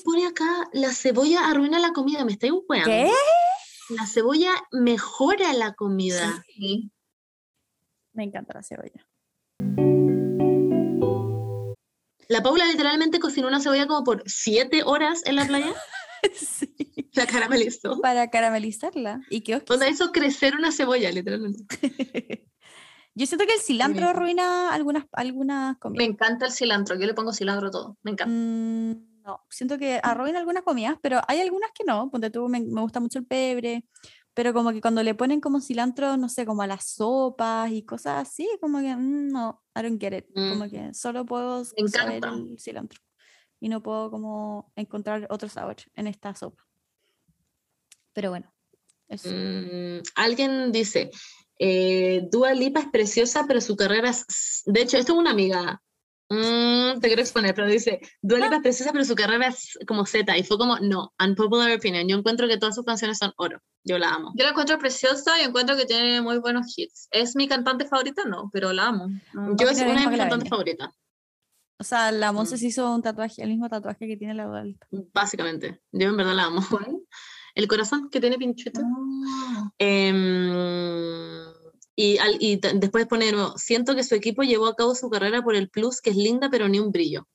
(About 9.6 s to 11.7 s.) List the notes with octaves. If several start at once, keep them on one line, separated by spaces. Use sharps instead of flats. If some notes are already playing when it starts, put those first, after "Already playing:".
Already playing: C#3 G3 B3
C#3 D4 F#4
G3 B3
C#3 D4 F#4
G3 B3 E4
A2 G4 B4